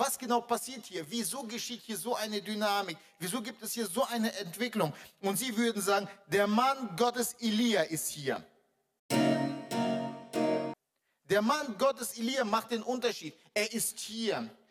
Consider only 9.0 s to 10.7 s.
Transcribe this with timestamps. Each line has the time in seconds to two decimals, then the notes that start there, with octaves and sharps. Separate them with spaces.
9.10 F#2 C#3 F#3 A#3 D#4
9.71 F#2 C#3 F#3 A#3 D#4
10.33 F#2 C#3 F#3 A#3 D#4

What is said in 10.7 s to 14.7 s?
Der Mann Gottes Elia macht den Unterschied. Er ist hier.